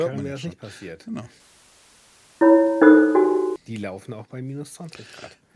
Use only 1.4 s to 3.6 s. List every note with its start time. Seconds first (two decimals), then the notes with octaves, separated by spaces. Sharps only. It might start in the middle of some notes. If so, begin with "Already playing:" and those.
2.41 E4 C#5 B5
2.81 D#4 A4 C5 B5 D#6
3.15 F#4 G4 G#5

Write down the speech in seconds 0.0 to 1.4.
wäre ja das nicht schon. passiert. Genau.